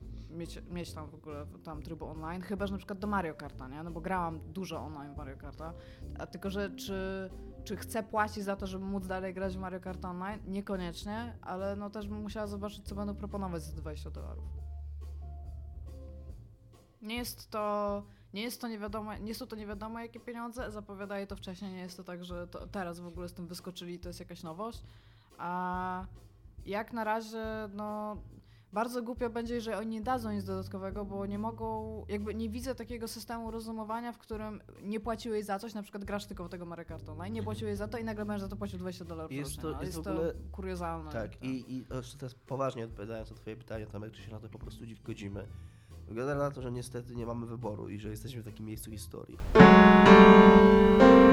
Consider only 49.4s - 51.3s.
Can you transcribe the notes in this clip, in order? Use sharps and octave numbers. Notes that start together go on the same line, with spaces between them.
A3
F#3 G#3
G3 A3
A#3 C4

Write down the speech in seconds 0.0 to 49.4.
mieć, mieć tam w ogóle tam trybu online, chyba że na przykład do Mario Karta, nie? No bo grałam dużo online Mario Karta, a tylko, że czy, czy chcę płacić za to, żeby móc dalej grać w Mario Kart online? Niekoniecznie, ale no też bym musiała zobaczyć, co będą proponować za 20 dolarów. Nie jest to, nie jest to nie wiadomo, nie są to nie wiadomo jakie pieniądze, zapowiadaje to wcześniej, nie jest to tak, że to teraz w ogóle z tym wyskoczyli to jest jakaś nowość, a jak na razie, no bardzo głupio będzie, jeżeli oni nie dadzą nic dodatkowego, bo nie mogą, jakby nie widzę takiego systemu rozumowania, w którym nie płaciłeś za coś, na przykład grasz tylko w tego Mario Kart Online, nie płaciłeś za to i nagle będziesz za to płacił 20 dolarów Jest rocznie. to- No, jest jest w ogóle- to kuriozalne. Tak, i, i jeszcze teraz poważnie odpowiadając na twoje pytanie, Tomek, czy się na to po prostu godzimy. Wygląda na to, że niestety nie mamy wyboru i że jesteśmy w takim miejscu historii,